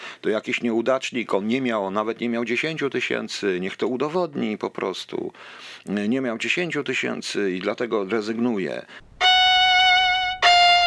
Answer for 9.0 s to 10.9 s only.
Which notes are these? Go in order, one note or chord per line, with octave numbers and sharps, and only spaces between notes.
F#5
F5